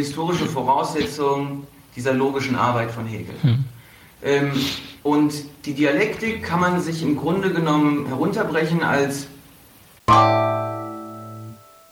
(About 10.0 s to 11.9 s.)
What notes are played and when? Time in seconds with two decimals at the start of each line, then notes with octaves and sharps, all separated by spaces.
10.08 A2 D3 G4 E5 C6 D6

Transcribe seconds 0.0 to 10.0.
historische Voraussetzung dieser logischen Arbeit von Hegel. Hm. Ähm, und die Dialektik kann man sich im Grunde genommen herunterbrechen als